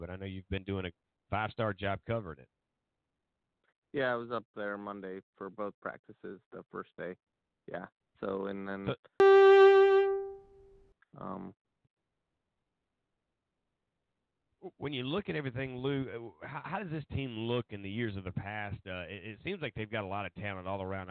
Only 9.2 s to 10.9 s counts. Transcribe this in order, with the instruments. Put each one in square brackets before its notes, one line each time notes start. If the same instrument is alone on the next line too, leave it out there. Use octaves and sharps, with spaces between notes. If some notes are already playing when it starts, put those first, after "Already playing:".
Already playing: [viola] G4